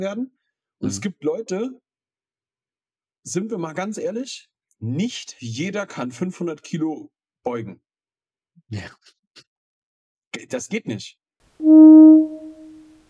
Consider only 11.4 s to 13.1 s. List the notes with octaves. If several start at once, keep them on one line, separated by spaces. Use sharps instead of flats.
D#4